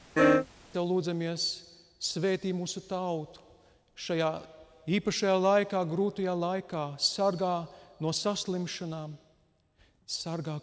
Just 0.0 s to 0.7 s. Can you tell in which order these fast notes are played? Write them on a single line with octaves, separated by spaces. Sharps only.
D#3 C4 D4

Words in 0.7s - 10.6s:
tev lūdzamies, svētī mūsu tautu šajā īpašajā laikā, grūtajā laikā, sargā no saslimšanām. Sargā,